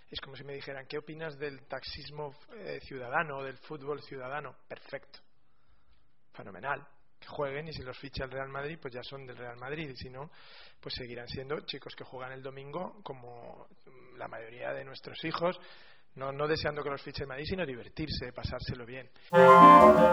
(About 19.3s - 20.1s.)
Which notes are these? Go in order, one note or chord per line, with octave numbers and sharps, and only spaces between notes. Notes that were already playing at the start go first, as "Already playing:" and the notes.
C3 F3
C6
A#3 C4 D4
D2 D#5
F3 D#5